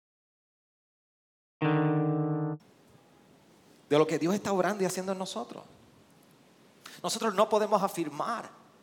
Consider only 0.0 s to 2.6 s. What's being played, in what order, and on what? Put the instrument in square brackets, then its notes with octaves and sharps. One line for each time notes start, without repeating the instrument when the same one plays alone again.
[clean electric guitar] D3 D#3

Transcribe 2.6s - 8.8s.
de lo que Dios está orando y haciendo en nosotros. Nosotros no podemos afirmar